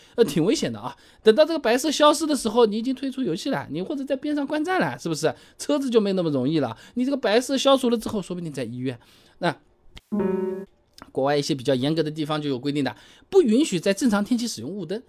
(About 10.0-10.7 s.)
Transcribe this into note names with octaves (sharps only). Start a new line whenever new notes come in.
G#3
F#3 G3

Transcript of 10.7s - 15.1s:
国外一些比较严格的地方就有规定的，不允许在正常天气使用雾灯。